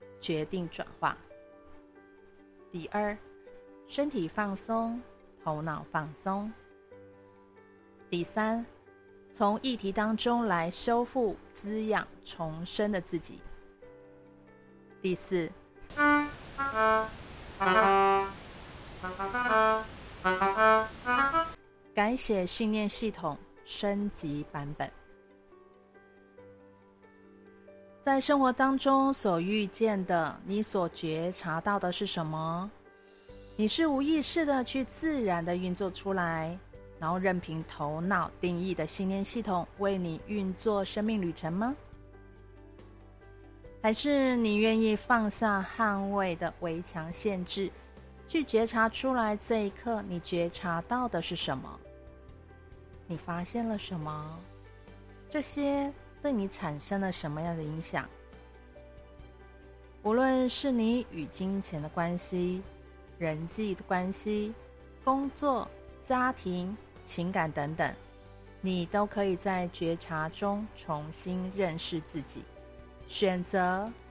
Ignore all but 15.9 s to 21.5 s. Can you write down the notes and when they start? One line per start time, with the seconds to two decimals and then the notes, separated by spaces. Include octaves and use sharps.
15.98 D4
16.58 C#4
16.74 A3
17.61 G3
17.65 F#3
17.74 A3
17.81 G3
19.03 F#3
19.19 G3
19.34 B3
19.44 B3
19.49 A3
20.25 F#3
20.41 G3
20.57 A3
21.07 B3
21.18 C#4
21.33 E4